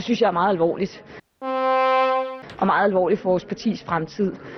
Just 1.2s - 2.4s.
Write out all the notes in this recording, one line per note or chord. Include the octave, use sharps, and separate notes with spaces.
C4